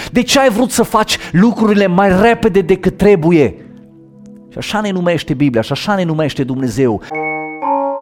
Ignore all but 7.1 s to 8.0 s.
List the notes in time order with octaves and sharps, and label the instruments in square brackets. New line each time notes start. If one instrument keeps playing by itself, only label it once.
[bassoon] D#3 [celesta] G5 C#7
[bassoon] C#4 [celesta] A5 A#5 C6